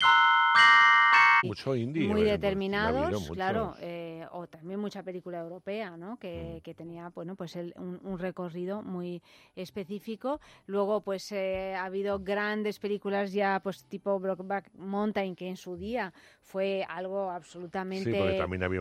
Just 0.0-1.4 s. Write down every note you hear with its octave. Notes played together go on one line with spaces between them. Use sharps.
A#5 C6 E6 F#6 C7 G7
D6 G6 A#6 C7 F#7
C7
A#5 C#6 G6 A6 C#7 E7